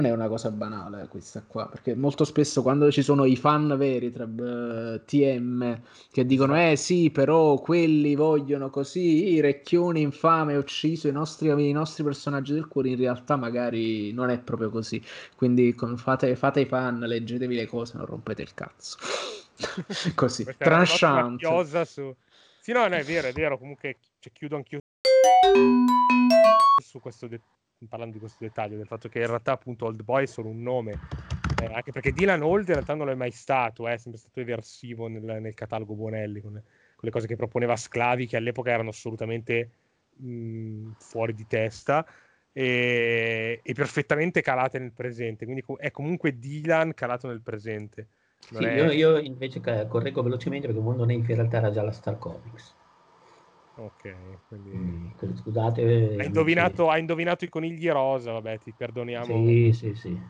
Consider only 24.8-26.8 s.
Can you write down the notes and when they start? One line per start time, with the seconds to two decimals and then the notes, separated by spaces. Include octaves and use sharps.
25.05 C5
25.24 F#5
25.43 G4
25.55 B3
25.88 B5
26.10 B3
26.30 E5
26.44 C#6
26.60 C#6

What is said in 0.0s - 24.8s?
è una cosa banale questa qua, perché molto spesso quando ci sono i fan veri tra eh, TM che dicono eh sì, però quelli vogliono così, i recchioni infame ucciso i nostri, i nostri personaggi del cuore, in realtà magari non è proprio così. Quindi fate, fate i fan, leggetevi le cose, non rompete il cazzo. così, tranchant. Su... Sì, no, no, è vero, è vero, comunque cioè, chiudo anch'io